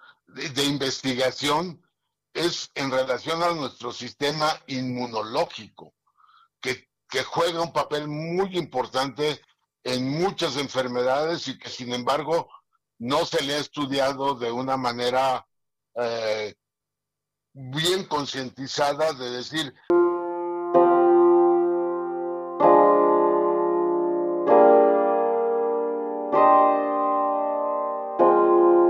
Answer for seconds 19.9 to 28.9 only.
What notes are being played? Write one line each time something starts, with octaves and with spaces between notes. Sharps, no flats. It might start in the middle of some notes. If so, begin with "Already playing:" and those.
Already playing: F3 F4
F3 C4 G4
F3 G#3 D4
G3 A#3 D4 G#4
D4 G4 C5 D#5
F3 G#3 C4